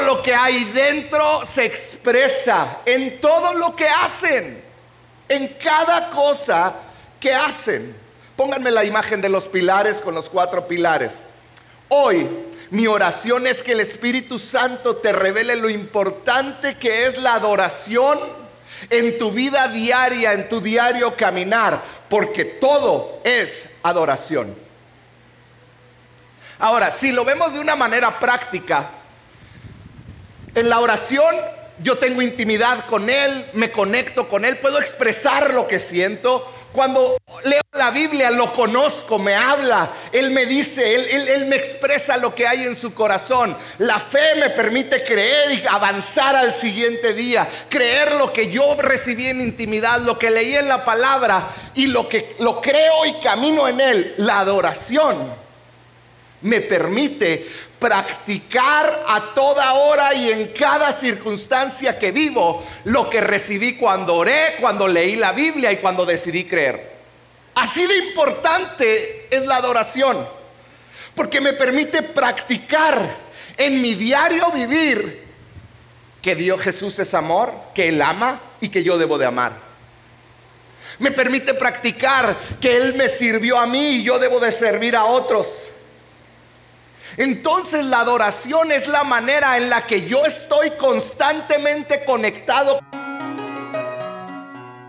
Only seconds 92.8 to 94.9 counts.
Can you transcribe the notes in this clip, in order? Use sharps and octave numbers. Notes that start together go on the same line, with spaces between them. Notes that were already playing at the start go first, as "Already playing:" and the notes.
Already playing: C#3
B3 C#4
B2 D#4
G#4
C#4
C#5
B2 D#5
F#3
C#4
B2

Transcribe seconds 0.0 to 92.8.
lo que hay dentro se expresa en todo lo que hacen en cada cosa que hacen. Pónganme la imagen de los pilares con los cuatro pilares. Hoy mi oración es que el Espíritu Santo te revele lo importante que es la adoración en tu vida diaria, en tu diario caminar, porque todo es adoración. Ahora, si lo vemos de una manera práctica, en la oración yo tengo intimidad con Él, me conecto con Él, puedo expresar lo que siento. Cuando leo la Biblia lo conozco, me habla, Él me dice, él, él, me expresa lo que hay en su corazón. La fe me permite creer y avanzar al siguiente día, creer lo que yo recibí en intimidad, lo que leí en la palabra y lo que lo creo y camino en Él, la adoración me permite practicar a toda hora y en cada circunstancia que vivo lo que recibí cuando oré, cuando leí la Biblia y cuando decidí creer. Así de importante es la adoración, porque me permite practicar en mi diario vivir que Dios Jesús es amor, que Él ama y que yo debo de amar. Me permite practicar que Él me sirvió a mí y yo debo de servir a otros entonces la adoración es la manera en la que yo estoy constantemente conectado